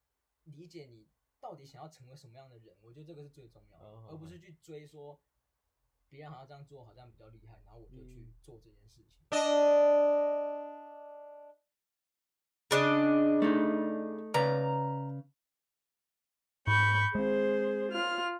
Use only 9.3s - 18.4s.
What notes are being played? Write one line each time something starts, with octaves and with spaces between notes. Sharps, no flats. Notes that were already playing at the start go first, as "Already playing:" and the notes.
D4 D#5
C#3 D4 D#5
A3 D#4
C#3 B4 D5 A#5
G#2 B5 C#6 G6
G#3 C4 G#4 C5
F4 F6